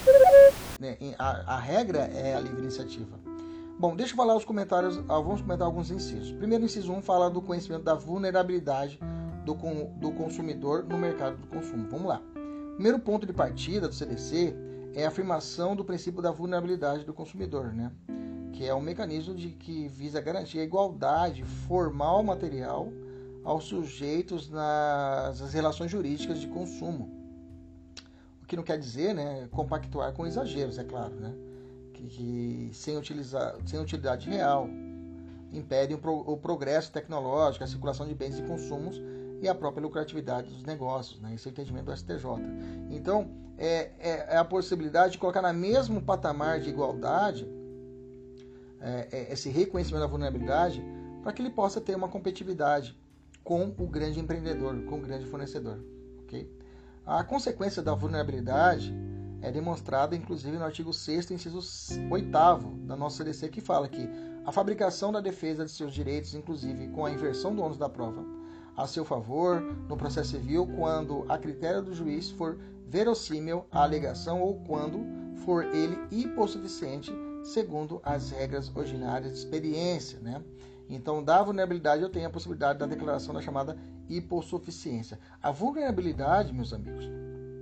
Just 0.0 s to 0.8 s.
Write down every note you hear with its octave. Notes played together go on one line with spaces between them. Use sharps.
C5
C#5
C5
F#5
C#5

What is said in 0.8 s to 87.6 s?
né a, a regra é a livre iniciativa. Bom, deixa eu falar os comentários, vamos comentar alguns incisos. Primeiro inciso 1 fala do conhecimento da vulnerabilidade do, do consumidor no mercado do consumo. Vamos lá. Primeiro ponto de partida do CDC é a afirmação do princípio da vulnerabilidade do consumidor, né? que é um mecanismo de que visa garantir a igualdade formal material aos sujeitos nas relações jurídicas de consumo. O que não quer dizer, né, compactuar com exageros, é claro, né, que, que sem, utilizar, sem utilidade real impedem o, pro, o progresso tecnológico, a circulação de bens e consumos e a própria lucratividade dos negócios, né? Esse é o entendimento do STJ. Então, é, é, é a possibilidade de colocar no mesmo patamar de igualdade é, é, esse reconhecimento da vulnerabilidade para que ele possa ter uma competitividade com o grande empreendedor, com o grande fornecedor. Okay? A consequência da vulnerabilidade é demonstrada, inclusive, no artigo 6 inciso 8 da nossa CDC, que fala que a fabricação da defesa de seus direitos, inclusive com a inversão do ônus da prova, a seu favor no processo civil, quando a critério do juiz for verossímil a alegação ou quando for ele hipossuficiente segundo as regras ordinárias de experiência. Né? Então, da vulnerabilidade, eu tenho a possibilidade da declaração da chamada hipossuficiência. A vulnerabilidade, meus amigos,